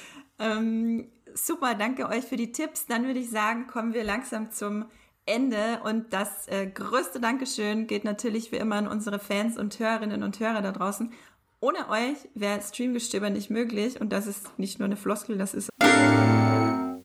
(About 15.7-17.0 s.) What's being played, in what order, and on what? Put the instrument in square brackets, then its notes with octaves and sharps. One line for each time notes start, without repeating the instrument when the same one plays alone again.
[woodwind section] F#2 C4 [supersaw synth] A2 C#7 [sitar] D4 G4 [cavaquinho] A#4 F5